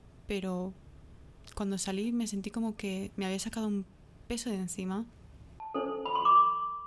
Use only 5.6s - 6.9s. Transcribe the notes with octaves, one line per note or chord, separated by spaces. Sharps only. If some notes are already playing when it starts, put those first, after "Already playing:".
Already playing: A5
D4 A4 C5
B5
C6
D6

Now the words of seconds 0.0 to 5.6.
Pero cuando salí me sentí como que me había sacado un peso de encima.